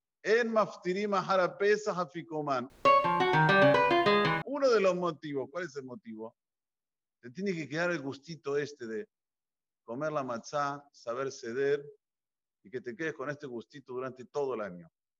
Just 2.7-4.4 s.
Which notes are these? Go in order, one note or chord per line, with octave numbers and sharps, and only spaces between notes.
C#5
F3
F#4
D#3
G3
C#3
B4
F4
G#3
E3